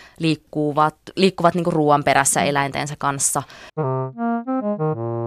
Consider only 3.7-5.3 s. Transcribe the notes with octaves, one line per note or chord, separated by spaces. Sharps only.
D#3
C3
A#3
C4
G#3
D#3
A#2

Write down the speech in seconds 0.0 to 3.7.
liikkuvat, liikkuvat niin kuin ruoan perässä mm. eläintensä kanssa.